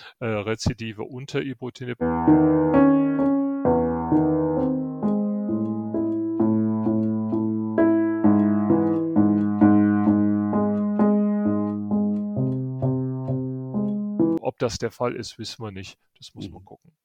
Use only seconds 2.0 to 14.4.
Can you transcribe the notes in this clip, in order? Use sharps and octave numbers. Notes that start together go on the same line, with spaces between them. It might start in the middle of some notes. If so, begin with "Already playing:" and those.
Already playing: E2
D#3
C#4
C#4
E2
D#3
C4
G#3
A2
E4
A2
A2
A2
E4
G#2
E3
G#2
G#2
G#2
G#3
G#3
G#2
G#3
C3
C3
C3
G#3
E3